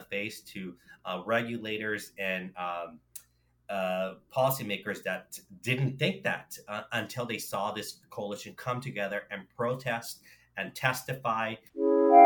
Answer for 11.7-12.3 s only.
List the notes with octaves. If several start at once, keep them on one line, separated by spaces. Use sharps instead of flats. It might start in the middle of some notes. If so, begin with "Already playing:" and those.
C#4 E4 G#4 C#5
F5 G5